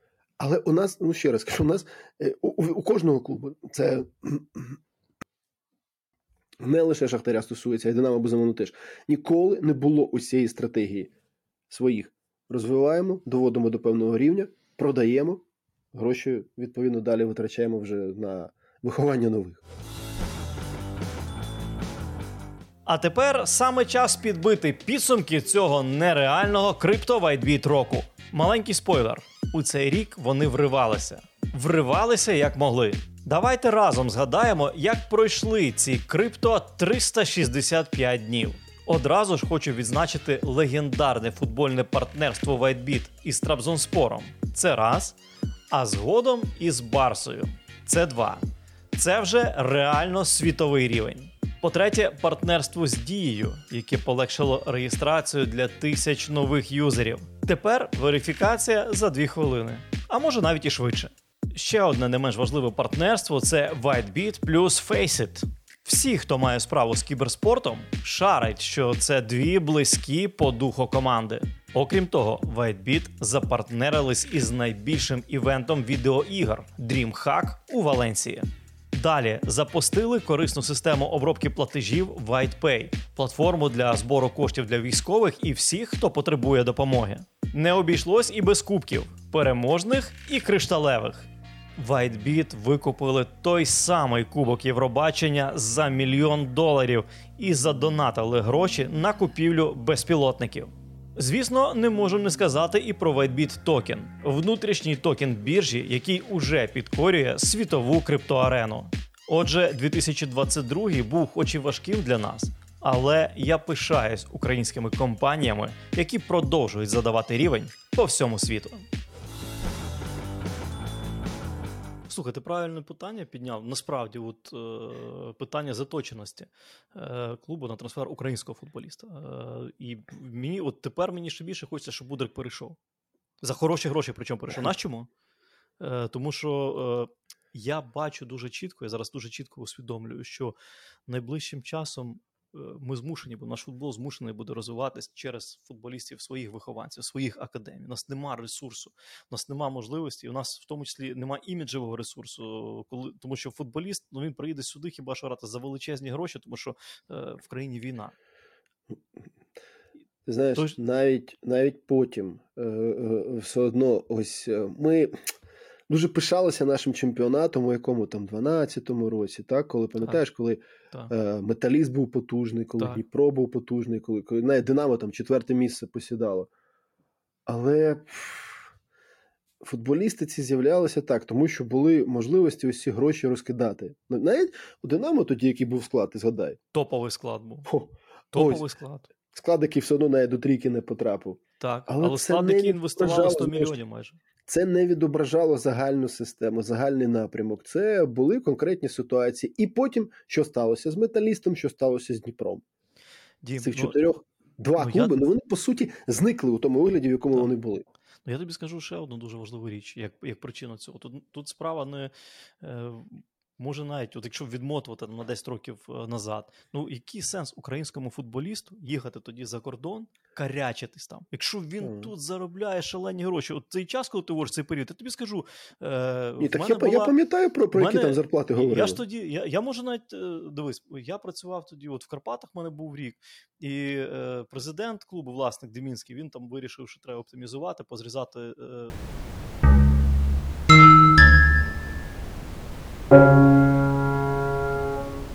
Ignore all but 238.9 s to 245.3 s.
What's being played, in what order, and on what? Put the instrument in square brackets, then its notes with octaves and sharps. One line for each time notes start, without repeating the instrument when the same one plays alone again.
[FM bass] C#2
[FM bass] D#3 [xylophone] E6 C7
[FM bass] D2 [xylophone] G#6 A6
[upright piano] C#3 C#4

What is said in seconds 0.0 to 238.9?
Але у нас, ну ще раз кажу, у нас е, у, у кожного клубу це не лише Шахтаря стосується, й Динамо безумовно теж. Ніколи не було усієї стратегії своїх. Розвиваємо, доводимо до певного рівня, продаємо, гроші, відповідно, далі витрачаємо вже на виховання нових. А тепер саме час підбити підсумки цього нереального криптовайтбіт року. Маленький спойлер: у цей рік вони вривалися. Вривалися як могли. Давайте разом згадаємо, як пройшли ці крипто 365 днів. Одразу ж хочу відзначити легендарне футбольне партнерство WhiteBit із Трабзонспором. Це раз. А згодом із Барсою. Це два. Це вже реально світовий рівень. По-третє, партнерство з дією, яке полегшило реєстрацію для тисяч нових юзерів. Тепер верифікація за дві хвилини, а може навіть і швидше. Ще одне не менш важливе партнерство це WhiteBit плюс Faceit. Всі, хто має справу з кіберспортом, шарить, що це дві близькі по духу команди. Окрім того, WhiteBit запартнерились із найбільшим івентом відеоігр DreamHack у Валенції. Далі запустили корисну систему обробки платежів WhitePay, платформу для збору коштів для військових і всіх, хто потребує допомоги. Не обійшлось і без кубків переможних і кришталевих. WhiteBit викупили той самий кубок Євробачення за мільйон доларів і задонатили гроші на купівлю безпілотників. Звісно, не можу не сказати і про WhiteBit токен, внутрішній токен біржі, який уже підкорює світову криптоарену. Отже, 2022 був хоч і важким для нас, але я пишаюсь українськими компаніями, які продовжують задавати рівень по всьому світу. Слухай, ти правильне питання підняв. Насправді, от е, питання заточеності е, клубу на трансфер українського футболіста. Е, і мені, от тепер мені ще більше хочеться, щоб Будрик перейшов. За хороші гроші, причому перейшов. Знаєш чому? Е, тому що е, я бачу дуже чітко, я зараз дуже чітко усвідомлюю, що найближчим часом ми змушені, бо наш футбол змушений буде розвиватись через футболістів своїх вихованців, своїх академій. У нас нема ресурсу, у нас нема можливості. У нас в тому числі нема іміджевого ресурсу, коли тому, що футболіст ну він приїде сюди, хіба що грати за величезні гроші, тому що е, в країні війна. Ти знаєш, Тож... навіть навіть потім е, е, все одно ось е, ми дуже пишалися нашим чемпіонатом, у якому там 12-му році, так, коли пам'ятаєш, коли так. Е, металіст був потужний, коли так. Дніпро був потужний, коли коли навіть Динамо там четверте місце посідало. Але футболісти ці з'являлися так, тому що були можливості ось ці гроші розкидати. Навіть у Динамо тоді, який був склад, ти згадай. Топовий склад був. О, Топовий ось. склад. Склад, який все одно навіть до трійки не потрапив. Так, але, але склад, який інвестували 100 мільйонів майже це не відображало загальну систему, загальний напрямок. Це були конкретні ситуації. І потім, що сталося з металістом, що сталося з Дніпром. Дім, Цих ну, чотирьох два ну, клуби, я... ну вони по суті зникли у тому вигляді, в якому так. вони були. Ну я тобі скажу ще одну дуже важливу річ, як як причину цього. Тут тут справа не е, Може, навіть, от якщо відмотувати на 10 років е, назад, ну який сенс українському футболісту їхати тоді за кордон, карячитись там, якщо він mm. тут заробляє шалені гроші? От цей час, коли ти говориш цей період, я тобі скажу. Е, Ні, так я, була... я пам'ятаю про про які там зарплати говорили. Я ж тоді, я я можу навіть е, дивись, я працював тоді, от в Карпатах в мене був рік, і е, президент клубу, власник Демінський, він там вирішив, що треба оптимізувати, позрізати е,